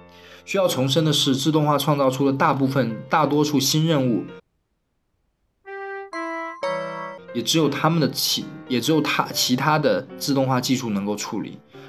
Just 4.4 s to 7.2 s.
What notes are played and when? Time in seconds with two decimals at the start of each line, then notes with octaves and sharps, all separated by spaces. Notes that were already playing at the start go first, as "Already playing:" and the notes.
5.67 G4
6.13 E4 C6
6.63 E3 G3 E4 C#5 A#5 C#6